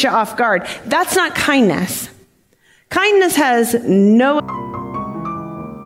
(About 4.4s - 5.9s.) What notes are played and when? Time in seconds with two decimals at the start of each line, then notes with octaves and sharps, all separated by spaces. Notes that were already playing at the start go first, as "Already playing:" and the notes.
Already playing: C2
4.48 C6
4.53 A#2 B5
4.73 C2 C6
4.94 C#2 C#6
5.14 E3
5.25 D6
5.35 C#2
5.56 D#2